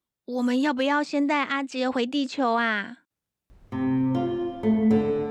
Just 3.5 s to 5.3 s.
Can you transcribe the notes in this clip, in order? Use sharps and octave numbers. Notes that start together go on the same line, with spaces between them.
C3
F4
A3
D3